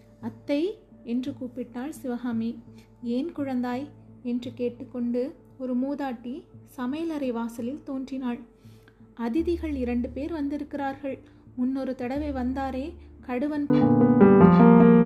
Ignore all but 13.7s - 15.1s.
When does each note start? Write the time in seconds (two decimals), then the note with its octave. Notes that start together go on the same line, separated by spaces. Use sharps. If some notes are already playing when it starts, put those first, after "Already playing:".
Already playing: D3 B3
13.81 A#2
14.01 B3
14.21 G3
14.41 F3
14.59 A#3
14.80 A#3